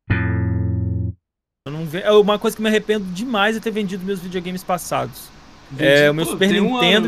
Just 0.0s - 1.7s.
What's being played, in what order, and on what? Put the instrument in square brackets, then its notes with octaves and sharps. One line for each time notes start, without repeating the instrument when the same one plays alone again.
[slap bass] F2 A2